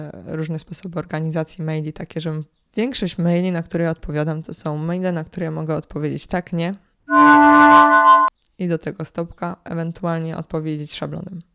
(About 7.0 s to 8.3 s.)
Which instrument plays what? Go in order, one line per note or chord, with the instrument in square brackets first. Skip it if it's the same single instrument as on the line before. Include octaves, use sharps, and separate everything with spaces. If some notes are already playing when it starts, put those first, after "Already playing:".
[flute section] D4 E5 C6 F#6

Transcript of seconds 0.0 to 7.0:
różne sposoby organizacji maili, takie, że większość maili, na które odpowiadam, to są maile, na które mogę odpowiedzieć tak, nie